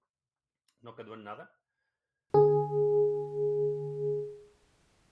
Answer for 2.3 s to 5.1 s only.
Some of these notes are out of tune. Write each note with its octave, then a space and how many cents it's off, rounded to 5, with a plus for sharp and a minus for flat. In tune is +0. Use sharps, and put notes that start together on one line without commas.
D3 +0 G#4 +0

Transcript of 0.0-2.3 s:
no quedó en nada.